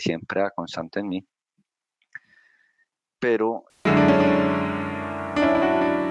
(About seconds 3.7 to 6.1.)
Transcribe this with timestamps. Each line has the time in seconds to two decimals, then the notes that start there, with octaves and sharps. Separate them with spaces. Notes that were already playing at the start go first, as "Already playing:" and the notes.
3.85 F#2 D3 G#3 E4
3.97 D4
4.08 C#4
4.20 D4
5.36 D4
5.42 C#4 E4
5.55 E4
5.62 D4 F#4
5.81 D4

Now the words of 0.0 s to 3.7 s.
siempre era constante en mí, pero